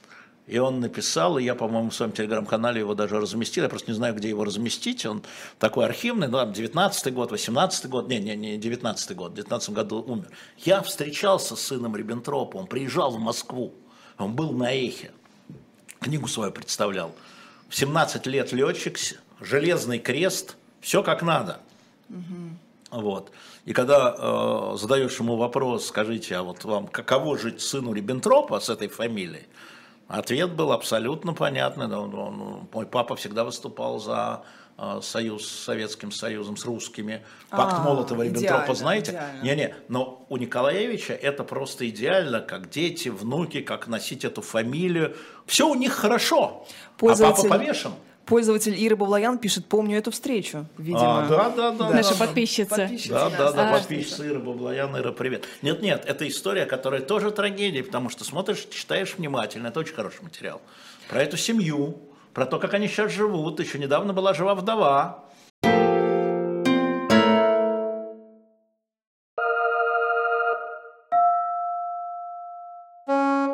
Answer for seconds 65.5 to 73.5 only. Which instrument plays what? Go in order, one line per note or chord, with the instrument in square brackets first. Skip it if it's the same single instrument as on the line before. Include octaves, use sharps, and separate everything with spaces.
[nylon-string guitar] F3 A#3 A4 [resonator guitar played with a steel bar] G4
[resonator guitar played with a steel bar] C4
[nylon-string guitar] A3 [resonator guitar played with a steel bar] E4 A#4 C#5
[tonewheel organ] A#4 D#5 F5 D#6 F6
[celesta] F5 E6
[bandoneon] C#4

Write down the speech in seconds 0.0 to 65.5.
И он написал, и я, по-моему, в своем телеграм-канале его даже разместил, я просто не знаю, где его разместить, он такой архивный, ну, 19-й год, 18-й год, не, не, не 19-й год, в 19 году умер. Я встречался с сыном Риббентропа, он приезжал в Москву, он был на Эхе, книгу свою представлял. В 17 лет летчик, железный крест, все как надо. Угу. Вот. И когда э, задаешь ему вопрос, скажите, а вот вам каково жить сыну Риббентропа с этой фамилией? Ответ был абсолютно понятный. Он, он, мой папа всегда выступал за э, союз с Советским Союзом, с русскими. Пакт а, Молотова-Риббентропа, знаете? Не-не, но у Николаевича это просто идеально, как дети, внуки, как носить эту фамилию. Все у них хорошо, а папа повешен. Пользователь Ира Баблоян пишет, помню эту встречу, видимо. А, да, да, да. Наша да, подписчица. подписчица. Да, да, да, а, подписчица Ира Баблоян. Ира, привет. Нет, нет, это история, которая тоже трагедия, потому что смотришь, читаешь внимательно, это очень хороший материал. Про эту семью, про то, как они сейчас живут. Еще недавно была жива вдова,